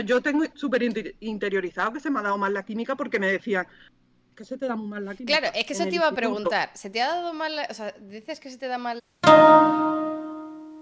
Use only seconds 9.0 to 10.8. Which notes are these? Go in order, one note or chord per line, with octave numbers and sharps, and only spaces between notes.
D#4 F4